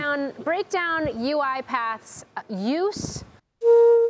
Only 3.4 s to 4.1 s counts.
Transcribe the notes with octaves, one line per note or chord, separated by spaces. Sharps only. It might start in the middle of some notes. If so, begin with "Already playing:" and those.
A#4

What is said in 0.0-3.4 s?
down break down UiPath's use